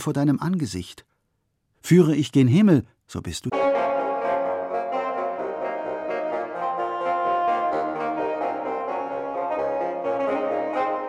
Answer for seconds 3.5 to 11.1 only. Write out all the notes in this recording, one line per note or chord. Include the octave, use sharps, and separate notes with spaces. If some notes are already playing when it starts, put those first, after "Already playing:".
C2 C#4
C3 F3 A#3 C#4
C2
C3 F3 A#3
F#2
C#3 F#3 A#3
F#2 C4
C#3 F#3 A#3
C2 D#4
C3 F#3 A#3
C2
C3 F#3 A#3
A#2
F3 C4
A#2 F4
F3 C4
D#2
D#3 A#3
D#2
D#3 A#3
C2 D#4
A#2 F#3 C4 C#4
C2 C4
A#2 F#3 C4 C#4
C#2
C#3 F3
D#4
C#2 C#4
C#3 F3
A#2 C#4
C#4
G#3 C4
D#4
A#2
G#3 C4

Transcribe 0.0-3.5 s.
vor deinem Angesicht? Führe ich gen Himmel, so bist du